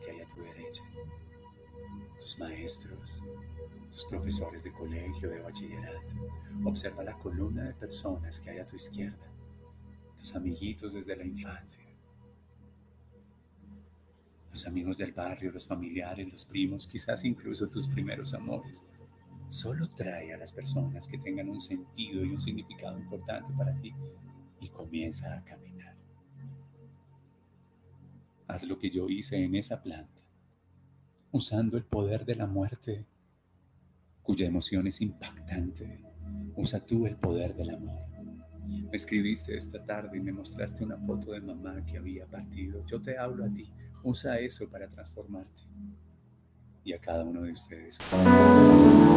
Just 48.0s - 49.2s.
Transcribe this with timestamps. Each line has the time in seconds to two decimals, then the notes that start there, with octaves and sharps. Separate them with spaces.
48.12 F#2
48.26 B3
48.40 G#3
48.54 D3
48.69 E2
48.83 A3
48.97 E3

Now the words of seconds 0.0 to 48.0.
que hay a tu derecha tus maestros, tus profesores de colegio, de bachillerato. Observa la columna de personas que hay a tu izquierda, tus amiguitos desde la infancia, los amigos del barrio, los familiares, los primos, quizás incluso tus primeros amores. Solo trae a las personas que tengan un sentido y un significado importante para ti y comienza a caminar. Haz lo que yo hice en esa planta usando el poder de la muerte, cuya emoción es impactante. Usa tú el poder del amor. Me escribiste esta tarde y me mostraste una foto de mamá que había partido. Yo te hablo a ti. Usa eso para transformarte. Y a cada uno de ustedes